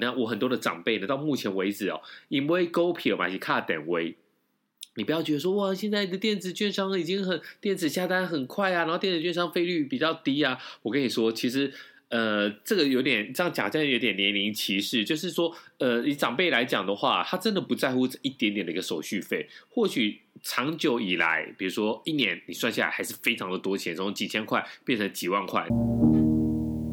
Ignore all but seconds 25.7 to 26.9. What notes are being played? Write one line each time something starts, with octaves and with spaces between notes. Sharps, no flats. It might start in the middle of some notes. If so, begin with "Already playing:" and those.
Already playing: C2 A#2
D#2 D#3